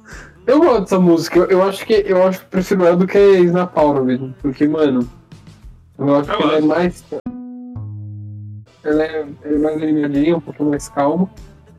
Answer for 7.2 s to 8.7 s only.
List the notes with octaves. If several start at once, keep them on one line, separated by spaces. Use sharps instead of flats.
B3
G#2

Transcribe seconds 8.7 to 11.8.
Ela é, ela é mais animadinha, um pouco mais calma.